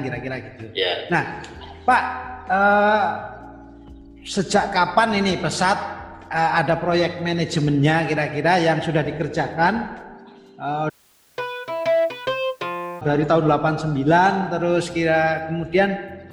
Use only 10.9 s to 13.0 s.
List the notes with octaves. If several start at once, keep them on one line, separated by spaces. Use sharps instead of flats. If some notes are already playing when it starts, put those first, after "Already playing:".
B4
E4
E4
B4
C5
F3